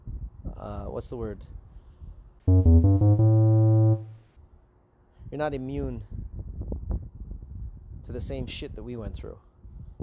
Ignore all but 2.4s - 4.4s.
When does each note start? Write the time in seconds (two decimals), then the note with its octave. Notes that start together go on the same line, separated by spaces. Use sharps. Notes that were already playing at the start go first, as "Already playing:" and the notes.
2.47 F#2
2.65 E2
2.84 G2
3.01 G#2
3.19 A2